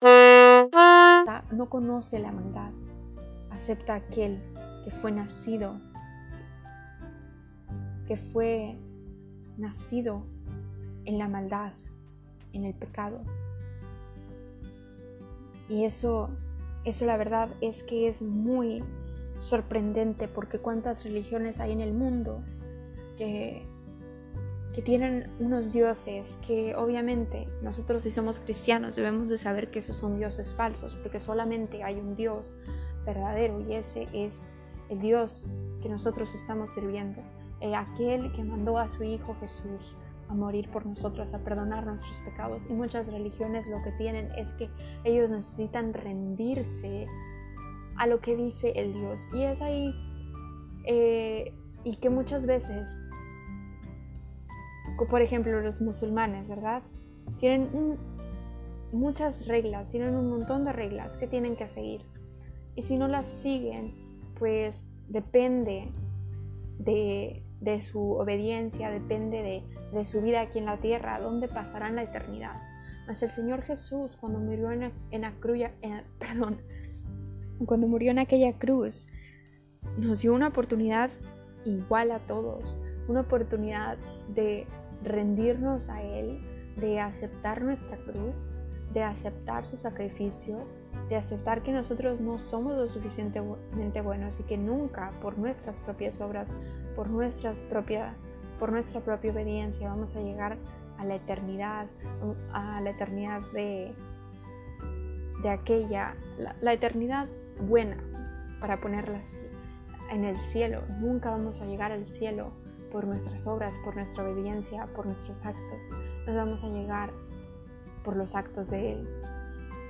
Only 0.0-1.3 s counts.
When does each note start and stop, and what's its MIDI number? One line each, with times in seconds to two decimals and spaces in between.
0.05 0.59 59
0.76 1.19 65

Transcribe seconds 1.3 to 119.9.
no conoce la maldad, acepta aquel que fue nacido, que fue nacido en la maldad, en el pecado. Y eso, eso la verdad es que es muy sorprendente porque cuántas religiones hay en el mundo que que tienen unos dioses que obviamente nosotros si somos cristianos debemos de saber que esos son dioses falsos, porque solamente hay un Dios verdadero y ese es el Dios que nosotros estamos sirviendo, el aquel que mandó a su Hijo Jesús a morir por nosotros, a perdonar nuestros pecados. Y muchas religiones lo que tienen es que ellos necesitan rendirse a lo que dice el Dios. Y es ahí eh, y que muchas veces, por ejemplo los musulmanes, ¿verdad? Tienen muchas reglas, tienen un montón de reglas que tienen que seguir. Y si no las siguen, pues depende de, su obediencia, depende de, su vida aquí en la tierra, dónde pasarán la eternidad. Mas el Señor Jesús, cuando murió en, la cruz, perdón, cuando murió en aquella cruz, nos dio una oportunidad igual a todos, una oportunidad de rendirnos a Él, de aceptar nuestra cruz, de aceptar su sacrificio, de aceptar que nosotros no somos lo suficientemente buenos y que nunca por nuestras propias obras, por, nuestras propia, por nuestra propia obediencia vamos a llegar a la eternidad, a la eternidad de, de aquella, la, eternidad buena, para ponerla así, en el cielo. Nunca vamos a llegar al cielo por nuestras obras, por nuestra obediencia, por nuestros actos. Nos vamos a llegar por los actos de Él.